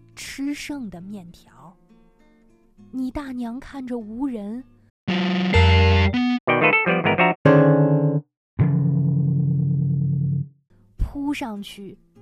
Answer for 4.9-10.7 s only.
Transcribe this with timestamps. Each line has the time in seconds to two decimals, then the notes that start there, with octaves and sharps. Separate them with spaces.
5.08 F#3 F4
5.53 F2 G3 A#4 A5 C7
6.14 B3
6.47 B2 D#3 D5 G5
6.61 D#3 A3 F4 A4 B4
6.73 A4
6.86 F3 G3 B3 D5
7.04 G#1 E3 G#3 B3 A#4
7.18 F3 D4 F#4 E5 A#5
7.45 D3 D#3 C#4 D4 G#4 C5
8.59 G2 C#3 E3 F3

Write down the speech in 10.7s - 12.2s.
扑上去，